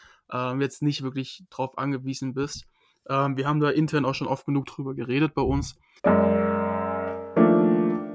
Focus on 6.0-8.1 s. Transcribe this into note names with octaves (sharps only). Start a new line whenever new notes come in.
F#2 G#3 D5
D#3 F3 A3 A#3 D4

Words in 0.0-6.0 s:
ähm, jetzt nicht wirklich drauf angewiesen bist. Ähm, wir haben da intern auch schon oft genug drüber geredet bei uns